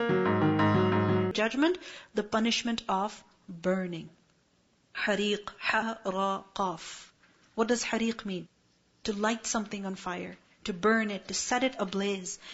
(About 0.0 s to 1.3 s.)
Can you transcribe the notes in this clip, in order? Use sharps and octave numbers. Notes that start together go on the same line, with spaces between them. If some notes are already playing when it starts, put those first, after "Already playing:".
Already playing: A#3
F#3
G#2
D#3
G#2
F#3
G#2
F#3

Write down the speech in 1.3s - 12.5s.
judgment the punishment of burning. حَرِيق ha ra qaf. What does hariq mean? To light something on fire, to burn it, to set it ablaze.